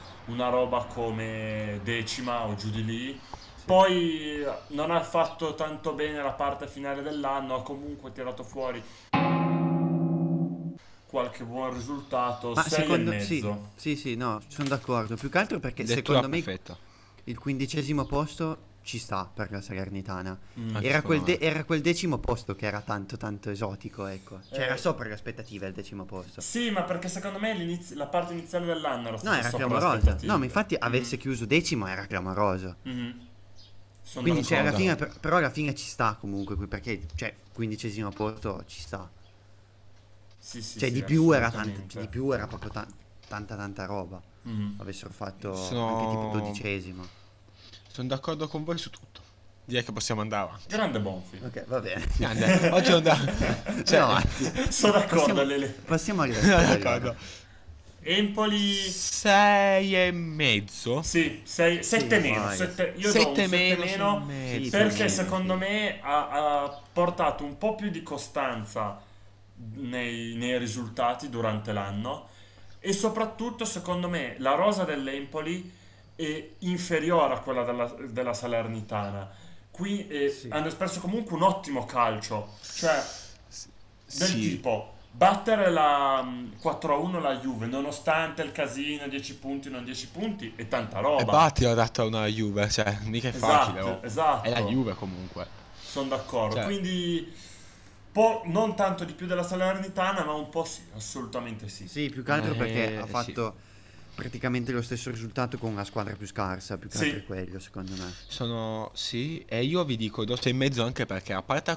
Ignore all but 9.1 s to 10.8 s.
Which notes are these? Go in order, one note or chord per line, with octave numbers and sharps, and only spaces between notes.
E3 F3 C4 C#4 G#5 C6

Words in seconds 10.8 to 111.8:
qualche buon risultato, Ma 6 secondo, e mezzo. Sì, sì, sì, no, sono d'accordo. Più che altro perché Lettura secondo me perfetta. il quindicesimo posto ci sta per la Salernitana. Mm, era, quel de- era, quel decimo posto che era tanto tanto esotico, ecco. Cioè eh. era sopra le aspettative il decimo posto. Sì, ma perché secondo me la parte iniziale dell'anno era No, era clamorosa. No, ma infatti mm. avesse chiuso decimo era clamoroso. Mm-hmm. Quindi cioè, alla fine, per, però alla fine ci sta comunque qui perché cioè quindicesimo posto ci sta. Sì, sì, cioè sì, di, più era tanta, di più era proprio ta- tanta tanta roba. Mm-hmm. Avessero fatto Sono... anche tipo dodicesimo. Sono d'accordo con voi su tutto. Direi che possiamo andare avanti. Grande Bonfi. Ok, va bene. Grande. Oggi da... cioè, no, sono d'accordo, passiamo, Lele. Passiamo a d'accordo. Empoli 6 e mezzo. Sì, 7 sì, meno. Sette, io sette do meno, meno perché secondo me ha, ha, portato un po' più di costanza nei, nei risultati durante l'anno e soprattutto secondo me la rosa dell'Empoli è inferiore a quella della, della Salernitana. Qui eh, sì. hanno espresso comunque un ottimo calcio, cioè del sì. tipo battere la 4-1 mm, la Juve nonostante il casino 10 punti non 10 punti è tanta roba e batti ho dato una Juve cioè mica è esatto, facile oh. esatto è la Juve comunque sono d'accordo cioè. quindi po' non tanto di più della Salernitana ma un po' sì assolutamente sì sì più che altro eh, perché ha fatto sì praticamente lo stesso risultato con una squadra più scarsa, più che sì. altro quello secondo me. Sono sì, e io vi dico do 6 e mezzo anche perché a parte la